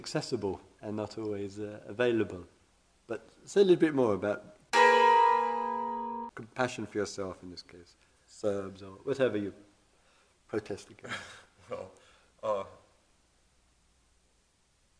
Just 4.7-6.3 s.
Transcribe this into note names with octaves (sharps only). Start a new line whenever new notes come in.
A#3 G#4 B4 B5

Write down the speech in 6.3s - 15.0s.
compassion for yourself in this case, Serbs or whatever you protest against. well, uh,